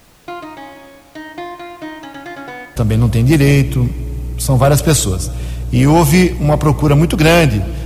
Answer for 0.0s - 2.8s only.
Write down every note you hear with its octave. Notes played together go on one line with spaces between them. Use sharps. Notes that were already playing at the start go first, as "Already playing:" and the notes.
F4
D#4
C#4
D#4
F4
F4
D#4
C#4
C#4
F4
C#4
B3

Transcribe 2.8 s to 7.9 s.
também não têm direito, são várias pessoas. E houve uma procura muito grande.